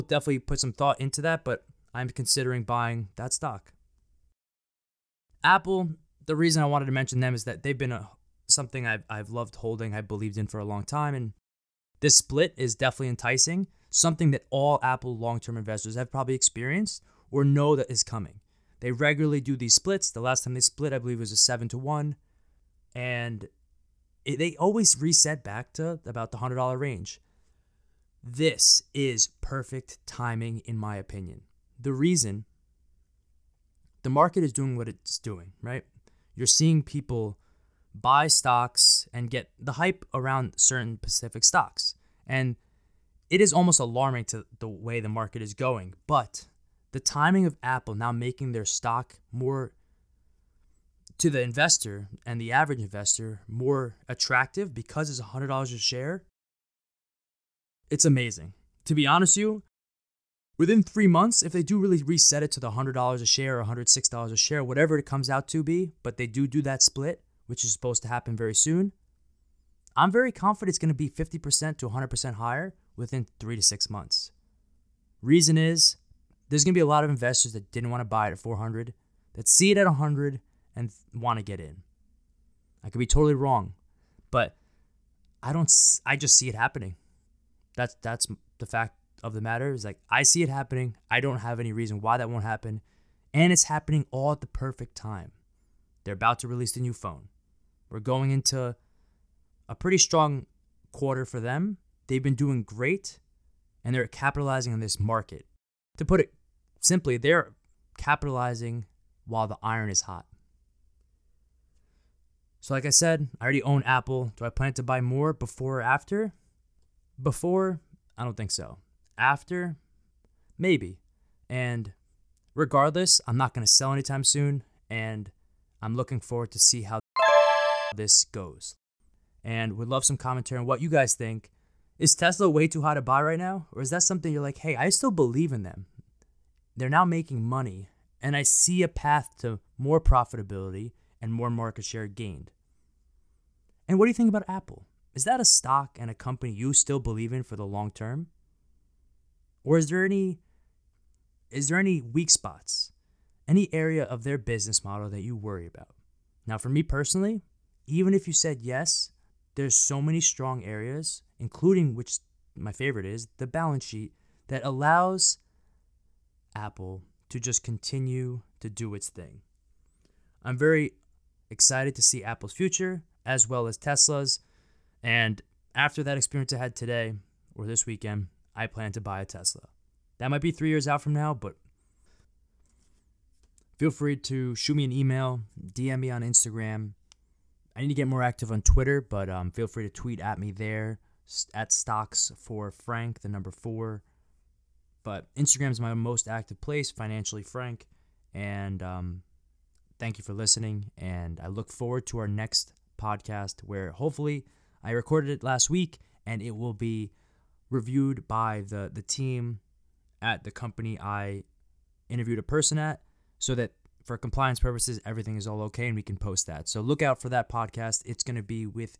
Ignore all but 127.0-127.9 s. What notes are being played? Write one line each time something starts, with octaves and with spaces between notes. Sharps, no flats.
D5 E5 A5 C6 G#6